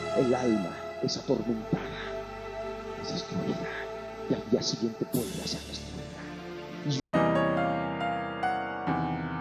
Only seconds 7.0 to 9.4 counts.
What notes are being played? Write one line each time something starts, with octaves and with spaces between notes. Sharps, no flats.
E2 C3 E3 G3 A#3 D#5
C#5
F5
F5
F#5
E2 C3 D#3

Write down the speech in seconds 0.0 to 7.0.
el alma es atormentada, es destruida y al día siguiente vuelve a ser destruida.